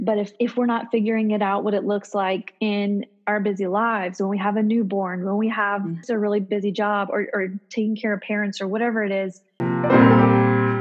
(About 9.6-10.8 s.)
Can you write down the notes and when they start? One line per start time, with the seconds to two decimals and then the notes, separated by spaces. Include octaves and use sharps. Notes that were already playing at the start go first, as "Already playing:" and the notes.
Already playing: C3 F3 A#3
9.84 D5
9.90 A#2 G3 C4 C5
10.00 A#4
10.10 A4
10.19 G4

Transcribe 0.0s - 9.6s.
But if, if we're not figuring it out, what it looks like in our busy lives, when we have a newborn, when we have mm-hmm. a really busy job or, or taking care of parents or whatever it is,